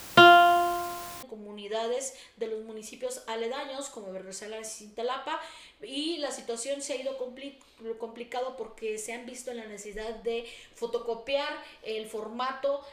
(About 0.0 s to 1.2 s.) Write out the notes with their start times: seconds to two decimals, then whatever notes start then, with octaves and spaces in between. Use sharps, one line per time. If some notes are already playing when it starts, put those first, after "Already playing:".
0.17 F4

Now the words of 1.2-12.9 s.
comunidades de los municipios aledaños como Berriozábal y Cintalapa y la situación se ha ido compli complicado porque se han visto en la necesidad de fotocopiar el formato,